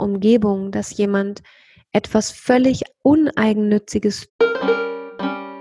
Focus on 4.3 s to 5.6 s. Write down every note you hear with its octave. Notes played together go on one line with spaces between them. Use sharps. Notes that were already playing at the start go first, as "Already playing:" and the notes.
A#4
C5
G3 C#4
A#4
G3 C#4